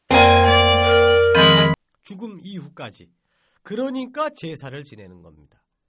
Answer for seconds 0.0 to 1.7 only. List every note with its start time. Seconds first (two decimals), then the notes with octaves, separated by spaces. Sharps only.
0.11 F2 A#3 C4 D5 G#5
0.45 A3 D5
0.84 A#4
1.35 D#3 F3 G#3 C4 B5